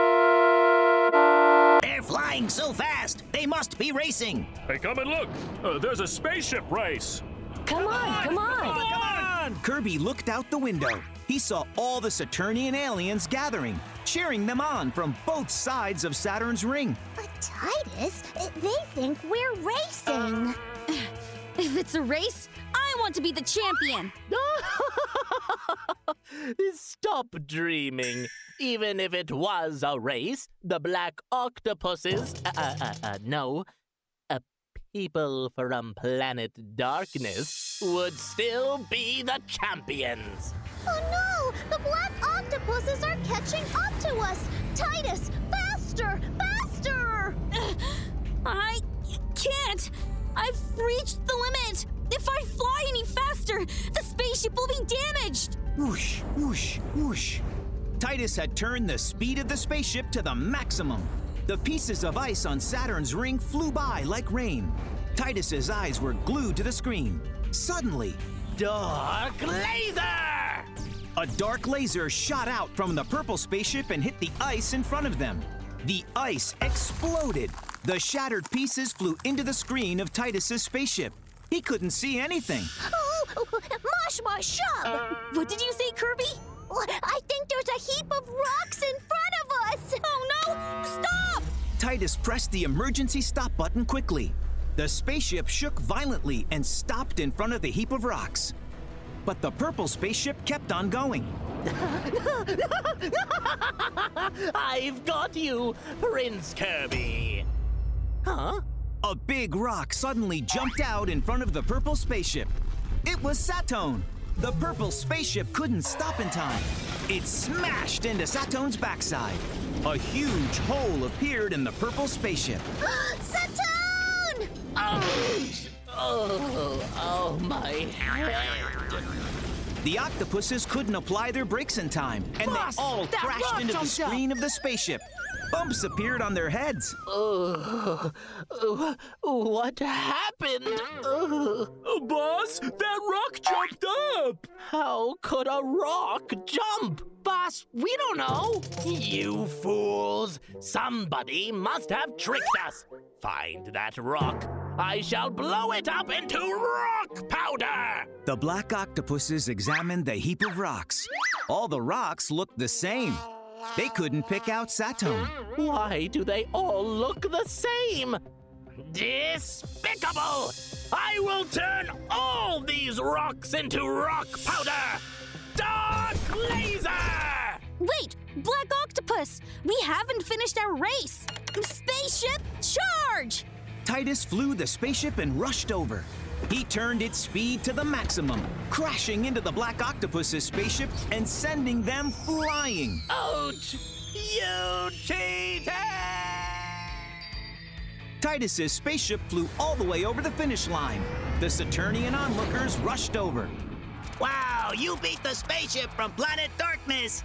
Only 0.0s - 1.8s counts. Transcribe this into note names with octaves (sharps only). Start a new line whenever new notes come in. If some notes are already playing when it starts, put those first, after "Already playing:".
Already playing: F4 A#4 E5
D4 F4 A#4 E5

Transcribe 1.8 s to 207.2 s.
They're flying so fast, they must be racing. Hey, come and look. Uh, there's a spaceship race. Come on, come, on, on, come on! Kirby looked out the window. He saw all the Saturnian aliens gathering, cheering them on from both sides of Saturn's ring. But Titus, they think we're racing. If it's a race, I want to be the champion! Stop dreaming. Even if it was a race, the black octopuses, uh, uh, uh, uh, no, uh, people from planet darkness would still be the champions. Oh no! The black octopuses are catching up to us! Titus, faster! Faster! I can't! I've reached the limit! If I fly any faster, the spaceship will be damaged! Whoosh, whoosh, whoosh. Titus had turned the speed of the spaceship to the maximum. The pieces of ice on Saturn's ring flew by like rain. Titus's eyes were glued to the screen. Suddenly, Dark laser! a dark laser shot out from the purple spaceship and hit the ice in front of them. The ice exploded. The shattered pieces flew into the screen of Titus's spaceship. He couldn't see anything. Oh, Oh, mush mush shub! What did you say, Kirby? I think there's a heap of rocks in front of us! Oh no! Stop! Titus pressed the emergency stop button quickly. The spaceship shook violently and stopped in front of the heap of rocks. But the purple spaceship kept on going. I've got you, Prince Kirby. Huh? A big rock suddenly jumped out in front of the purple spaceship. It was Satone. The purple spaceship couldn't stop in time. It smashed into Satone's backside. A huge hole appeared in the purple spaceship. Saturn! Ouch! Oh, oh, my head. The octopuses couldn't apply their brakes in time, and Boss, they all crashed into the jumped up. screen of the spaceship. Bumps appeared on their heads. Oh, what happened? Ugh. Uh, boss, that rock jumped up. How could a rock jump? Boss, we don't know. You fools! Somebody must have tricked us! Find that rock! I shall blow it up into rock powder! The black octopuses examined the heap of rocks. All the rocks looked the same. They couldn't pick out Satone. Why do they all look the same? Despicable! I will turn all these rocks into rock powder! Dark laser! Wait! Black Octopus! We haven't finished our race! Spaceship, charge! Titus flew the spaceship and rushed over. He turned its speed to the maximum, crashing into the black octopus's spaceship and sending them flying. Ouch! You cheated! Titus's spaceship flew all the way over the finish line. The Saturnian onlookers rushed over. Wow, you beat the spaceship from Planet Darkness!